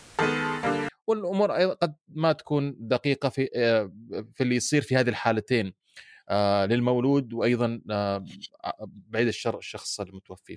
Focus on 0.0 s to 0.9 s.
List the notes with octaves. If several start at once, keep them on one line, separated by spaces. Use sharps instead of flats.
D#3 G#3 B3 A4
D3 G3 A#3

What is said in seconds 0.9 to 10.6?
والأمور قد ما تكون دقيقة في في اللي يصير في هذه الحالتين. للمولود وأيضا آه، بعيد الشر الشخص المتوفي.